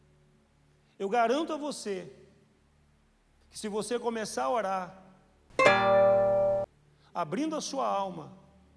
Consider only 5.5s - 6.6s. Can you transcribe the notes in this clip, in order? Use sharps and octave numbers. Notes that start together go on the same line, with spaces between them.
C5
A#2 G3 D5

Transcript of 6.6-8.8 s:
abrindo a sua alma,